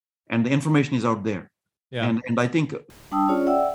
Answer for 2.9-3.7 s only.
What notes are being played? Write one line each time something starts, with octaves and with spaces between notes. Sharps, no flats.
G3 D4 G5 A5 D#6 E6
C#4 F4 G#4 C#5 D5
D5 E5 F#5 G5 E6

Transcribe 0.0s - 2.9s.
and the information is out there. Yeah. And, and I think